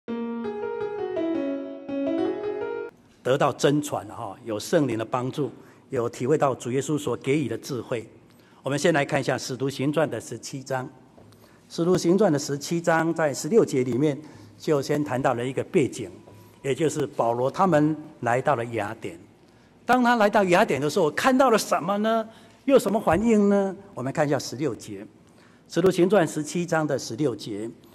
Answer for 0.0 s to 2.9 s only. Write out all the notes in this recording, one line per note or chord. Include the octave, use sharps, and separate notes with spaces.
A#3
G#4
A#4
G#4
F#4
E4
C#4
C#4
E4
F#4
G#4
G#4
A#4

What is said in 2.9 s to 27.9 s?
得到真传哈，有圣灵的帮助，有体会到主耶稣所给予的智慧。我们先来看一下使徒行传的十七章。”使徒行传的十七章，在十六节里面就先谈到了一个背景，也就是保罗他们来到了雅典。当他来到雅典的时候，看到了什么呢？又有什么反应呢？我们看一下十六节，使徒行传十七章的十六节，